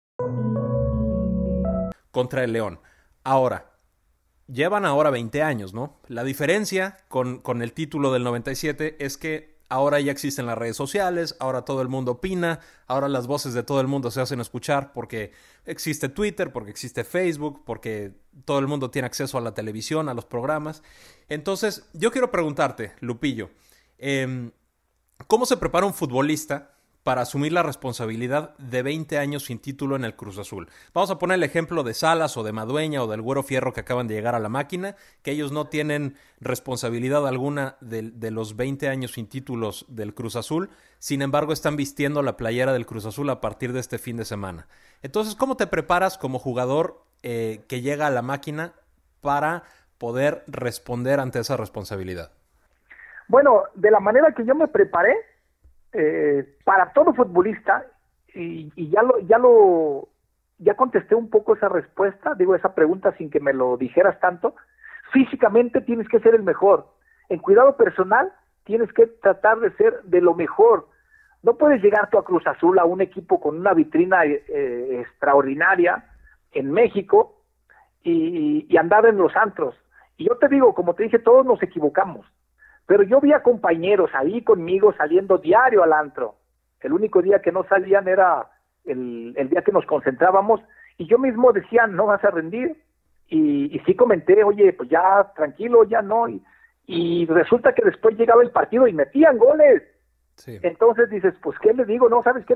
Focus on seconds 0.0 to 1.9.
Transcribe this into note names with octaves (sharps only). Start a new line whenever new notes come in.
B2 B4
A3
B2 C#5
C#2
A3
F#3
C#2
F#3
G1 E5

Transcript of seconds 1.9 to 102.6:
contra el León. Ahora, llevan ahora 20 años, ¿no? La diferencia con, con, el título del 97 es que ahora ya existen las redes sociales, ahora todo el mundo opina, ahora las voces de todo el mundo se hacen escuchar porque existe Twitter, porque existe Facebook, porque todo el mundo tiene acceso a la televisión, a los programas. Entonces, yo quiero preguntarte, Lupillo, em, ¿cómo se prepara un futbolista para asumir la responsabilidad de 20 años sin título en el Cruz Azul. Vamos a poner el ejemplo de Salas o de Madueña o del Güero Fierro que acaban de llegar a la máquina, que ellos no tienen responsabilidad alguna de, los 20 años sin títulos del Cruz Azul, sin embargo están vistiendo la playera del Cruz Azul a partir de este fin de semana. Entonces, ¿cómo te preparas como jugador eh, que llega a la máquina para poder responder ante esa responsabilidad? Bueno, de la manera que yo me preparé, eh, para todo futbolista, y, ya lo, ya lo, ya contesté un poco esa respuesta, digo esa pregunta sin que me lo dijeras tanto, físicamente tienes que ser el mejor, en cuidado personal tienes que tratar de ser de lo mejor, no puedes llegar tú a Cruz Azul, a un equipo con una vitrina eh, extraordinaria en México y, y andar en los antros. Y yo te digo, como te dije, todos nos equivocamos. Pero yo vi a compañeros ahí conmigo saliendo diario al antro. El único día que no salían era el, día que nos concentrábamos y yo mismo decía, no vas a rendir. Y, y sí comenté, oye, pues ya tranquilo, ya no. Y, resulta que después llegaba el partido y metían goles. Entonces dices, pues ¿qué le digo? No, ¿sabes qué?